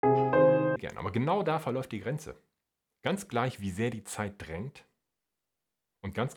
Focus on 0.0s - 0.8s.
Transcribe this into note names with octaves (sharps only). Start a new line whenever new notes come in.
C3 G#4
D#3 C5